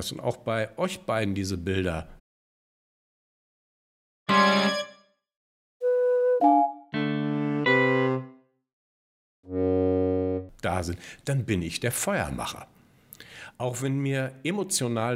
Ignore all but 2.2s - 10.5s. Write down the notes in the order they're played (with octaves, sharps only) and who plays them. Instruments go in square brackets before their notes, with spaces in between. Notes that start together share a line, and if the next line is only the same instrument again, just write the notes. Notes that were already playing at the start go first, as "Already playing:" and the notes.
[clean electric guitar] G3 [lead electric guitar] G#3 C#4 [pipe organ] D5 G#6 [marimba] C6
[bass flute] B4
[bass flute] D4 [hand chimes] F5 G#5
[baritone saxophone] D3 [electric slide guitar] A3
[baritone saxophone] C3 [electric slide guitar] B4
[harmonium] F#2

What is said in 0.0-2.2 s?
hast und auch bei euch beiden diese Bilder